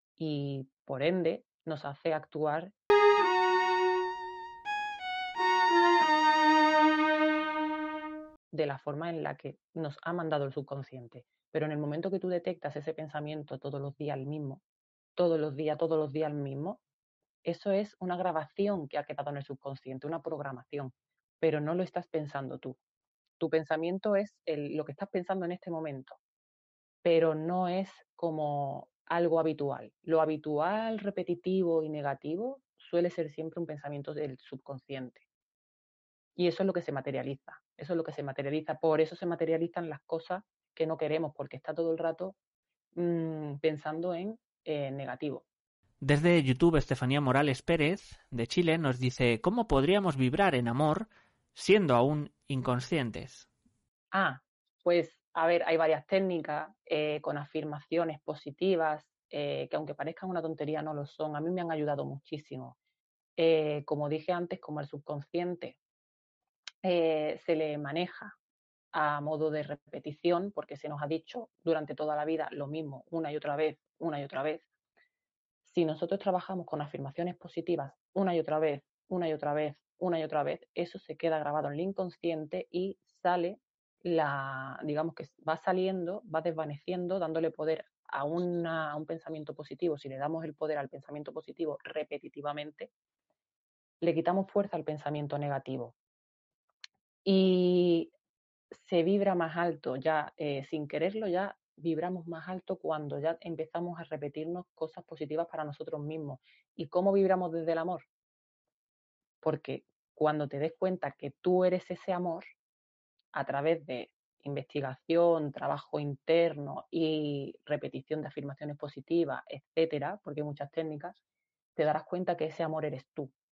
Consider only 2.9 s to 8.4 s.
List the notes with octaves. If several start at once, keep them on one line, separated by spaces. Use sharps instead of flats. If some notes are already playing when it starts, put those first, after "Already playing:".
Already playing: G#4 A#5
F#4
G#5
F#5
F#4 A#5
F4
D#4